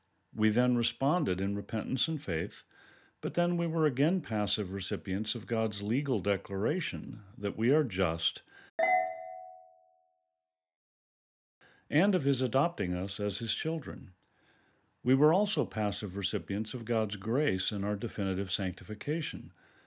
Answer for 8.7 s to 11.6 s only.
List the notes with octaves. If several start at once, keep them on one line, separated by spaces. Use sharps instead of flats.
E5 F#5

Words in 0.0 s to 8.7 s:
We then responded in repentance and faith, but then we were again passive recipients of God's legal declaration that we are just